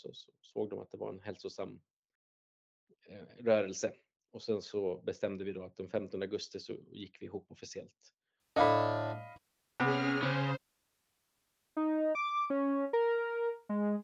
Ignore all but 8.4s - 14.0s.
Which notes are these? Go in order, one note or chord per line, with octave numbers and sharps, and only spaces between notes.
A2 D3 D#5 F5 B5
C3 B3 C#4 G#4 F6
C#3 C5
D#4
D6
C#4
A#4
G#3